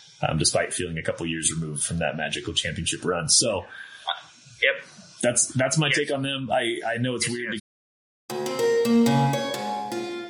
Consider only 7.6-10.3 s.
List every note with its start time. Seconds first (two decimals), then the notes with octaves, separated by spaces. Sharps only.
8.30 D2
8.46 C4
8.59 A#4
8.85 A#3
9.06 C#3
9.33 C#5
9.54 G#2
9.92 F4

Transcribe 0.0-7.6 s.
um, despite feeling a couple years removed from that magical championship run. So Yep. That's that's my Yes. take on them. I, I know it's Yes, weird yes.